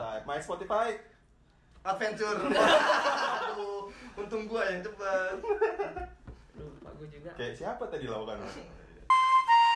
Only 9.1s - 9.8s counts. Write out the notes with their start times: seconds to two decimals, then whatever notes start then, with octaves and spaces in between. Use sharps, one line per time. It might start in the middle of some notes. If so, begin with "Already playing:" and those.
Already playing: C6
9.48 A#5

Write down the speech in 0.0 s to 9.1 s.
Mantap. My Spotify. Adventure. Aduh, untung gua yang cepet. lupa gue juga Kayak siapa tadi lawakan?